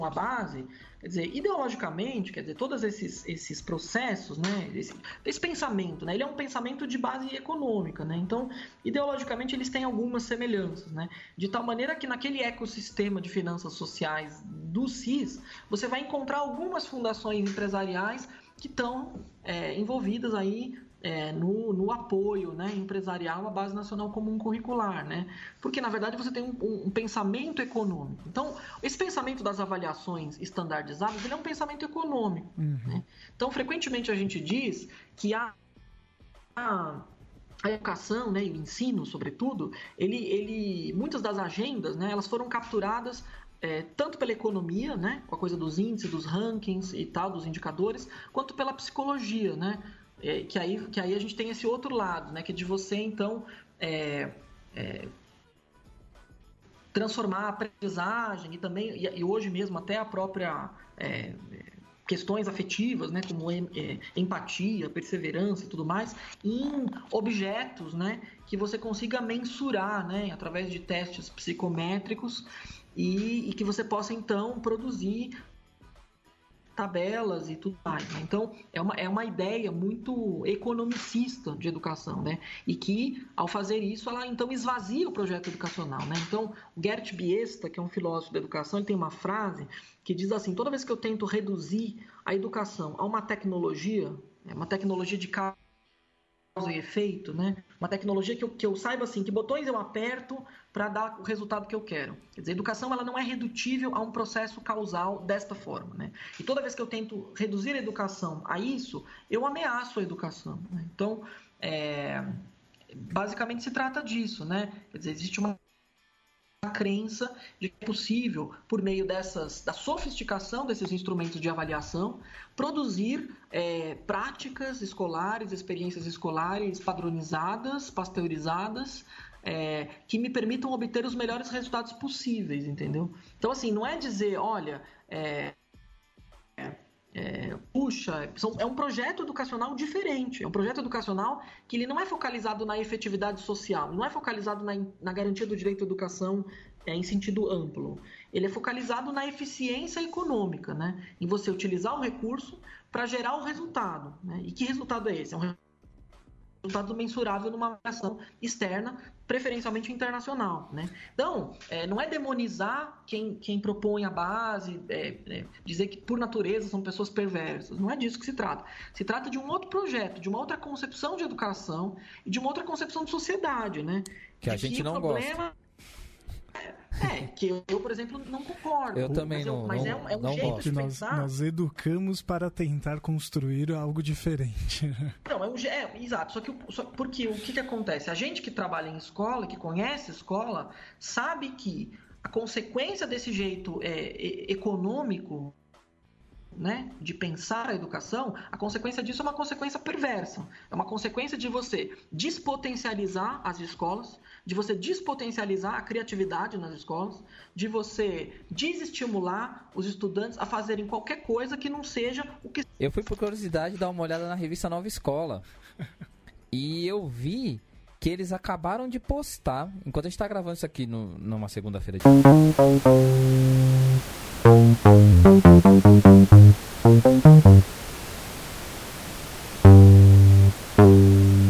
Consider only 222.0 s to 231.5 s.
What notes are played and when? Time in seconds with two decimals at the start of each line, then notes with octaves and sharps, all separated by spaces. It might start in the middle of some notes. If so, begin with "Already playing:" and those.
222.05 C#3
222.25 C#3
222.32 D#3
222.59 C#3
222.86 C3
224.45 A#2
224.85 G#2
225.12 F2
225.25 G2
225.45 F2
225.65 G2
225.85 G#2
226.05 G2
226.32 G#2
226.85 A#2
227.05 C3
227.25 D#3
227.45 G2
229.65 G2
230.78 G#2
230.85 G2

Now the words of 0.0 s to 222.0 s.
a base, quer dizer, ideologicamente, quer dizer, todos esses, esses processos, né, esse, esse pensamento, né, ele é um pensamento de base econômica, né, então, ideologicamente eles têm algumas semelhanças, né, de tal maneira que naquele ecossistema de finanças sociais do CIS, você vai encontrar algumas fundações empresariais que estão é, envolvidas aí é, no, no, apoio né, empresarial à base nacional comum curricular, né? Porque na verdade você tem um, um, pensamento econômico. Então esse pensamento das avaliações estandardizadas ele é um pensamento econômico. Uhum. Né? Então frequentemente a gente diz que a, a a educação, né, e o ensino, sobretudo, ele, ele, muitas das agendas, né, elas foram capturadas é, tanto pela economia, né, com a coisa dos índices, dos rankings e tal, dos indicadores, quanto pela psicologia, né, é, que, aí, que aí a gente tem esse outro lado, né, que é de você, então, é, é transformar a aprendizagem e também, e, e hoje mesmo até a própria é, questões afetivas, né, como é, empatia, perseverança e tudo mais, em objetos, né, que você consiga mensurar, né, através de testes psicométricos e, e que você possa então produzir tabelas e tudo mais. Né? Então, é uma, é uma ideia muito economicista de educação, né? E que, ao fazer isso, ela então esvazia o projeto educacional, né? Então, o Gert Biesta, que é um filósofo da educação, ele tem uma frase que diz assim, toda vez que eu tento reduzir a educação a uma tecnologia, né, uma tecnologia de causa e efeito, né? Uma tecnologia que eu, que eu saiba assim, que botões eu aperto para dar o resultado que eu quero. Quer dizer, a educação ela não é redutível a um processo causal desta forma, né? E toda vez que eu tento reduzir a educação a isso, eu ameaço a educação. Né? Então, é, basicamente se trata disso, né? Quer dizer, existe uma a crença de que é possível, por meio dessas, da sofisticação desses instrumentos de avaliação, produzir é, práticas escolares, experiências escolares padronizadas, pasteurizadas, é, que me permitam obter os melhores resultados possíveis, entendeu? Então, assim, não é dizer, olha, é, é, puxa, são, é um projeto educacional diferente. É um projeto educacional que ele não é focalizado na efetividade social, não é focalizado na, na garantia do direito à educação é, em sentido amplo. Ele é focalizado na eficiência econômica, né? em você utilizar o recurso para gerar o resultado. Né? E que resultado é esse? É um resultado mensurável numa avaliação externa, preferencialmente internacional. Né? Então, é, não é demonizar quem, quem propõe a base, é, é, dizer que por natureza são pessoas perversas. Não é disso que se trata. Se trata de um outro projeto, de uma outra concepção de educação e de uma outra concepção de sociedade. Né? Que a gente que não problema... gosta é, que eu, eu, por exemplo, não concordo. Eu também não. Mas não, é, é um não jeito gosto. de pensar. Nós, nós, educamos para tentar construir algo diferente. Não, é um é, exato. Só que só, porque o que, que acontece? A gente que trabalha em escola, que conhece escola, sabe que a consequência desse jeito é, econômico né, de pensar a educação, a consequência disso é uma consequência perversa. É uma consequência de você despotencializar as escolas, de você despotencializar a criatividade nas escolas, de você desestimular os estudantes a fazerem qualquer coisa que não seja o que. Eu fui por curiosidade dar uma olhada na revista Nova Escola. e eu vi que eles acabaram de postar, enquanto a gente está gravando isso aqui no, numa segunda-feira,